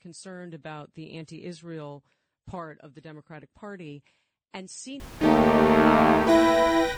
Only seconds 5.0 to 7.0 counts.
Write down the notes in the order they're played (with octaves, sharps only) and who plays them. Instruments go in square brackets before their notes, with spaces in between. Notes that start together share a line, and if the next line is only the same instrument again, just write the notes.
[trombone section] D#2 [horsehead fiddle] A3 A#3 [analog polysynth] D#4 G4
[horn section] E4 [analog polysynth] B4 G5 A#6